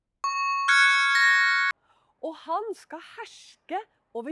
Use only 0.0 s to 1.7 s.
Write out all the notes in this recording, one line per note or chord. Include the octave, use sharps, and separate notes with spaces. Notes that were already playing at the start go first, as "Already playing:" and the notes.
C#6
F6 F#6 G#6 C#7
A#6